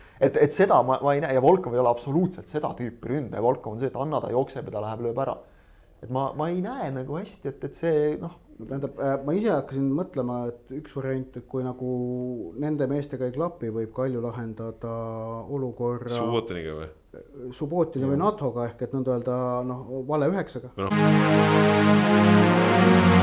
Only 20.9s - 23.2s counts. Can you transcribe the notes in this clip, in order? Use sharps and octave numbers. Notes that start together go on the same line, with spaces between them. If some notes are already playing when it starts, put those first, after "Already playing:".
Already playing: G#2 D#3 G#3
G#3
G#2 F3
F#3 A#3
F#2 F3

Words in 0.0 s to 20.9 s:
et, et seda ma, ma ei näe ja Volkov ei ole absoluutselt seda tüüpi ründaja, Volkov on see, et anna ta jookseb ja ta läheb, lööb ära. et ma, ma ei näe nagu hästi, et, et see noh no tähendab, äh, ma ise hakkasin mõtlema, et üks variant, et kui nagu nende meestega ei klapi, võib Kalju lahendada olukorra. Subbotiniga või? Subbotini või NATO-ga ehk et nõnda öelda noh, vale üheksaga no,.